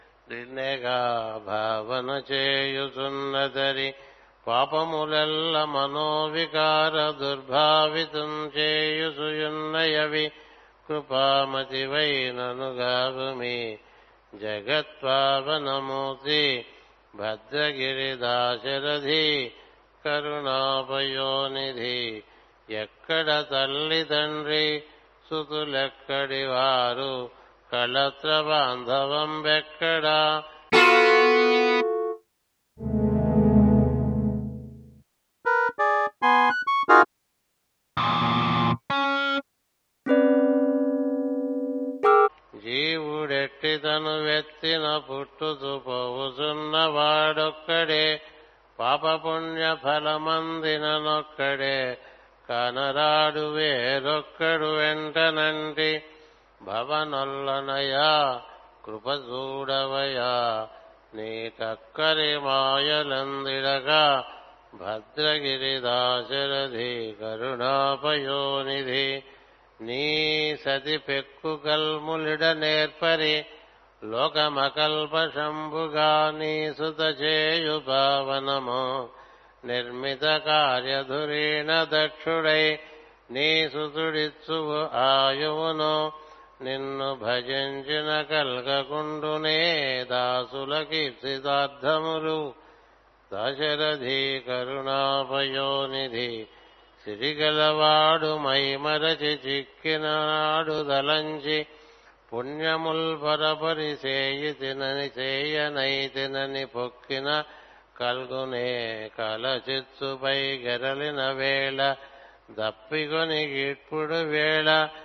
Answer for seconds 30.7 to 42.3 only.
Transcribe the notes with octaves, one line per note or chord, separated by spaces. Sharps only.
B3 F4 F#4 A4
D#2 C3 G#3 A3 B3
A#4 B4
G#4 D5
B3 G#5 C6
F#6
C#6
D#4 F4 F#4 G#4 A#4 F5
E2 A#2
C#4
C4 C#4 B4 D5
G#4 A#4 G5 D6 E6 F6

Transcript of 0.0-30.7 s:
నిన్నెగా భావన చేయుచున్నదరి పాపములెల్ల మనోవికార దుర్భావితం చేయుచుయున్నయవి కృపామతివైననుగావుమి జగత్పావనమూర్తి భద్రగిరిదాశరథి కరుణాపయోనిధి ఎక్కడ తల్లి తండ్రి సుతులెక్కడి వారు? కళత్ర బాంధవం వెక్కడా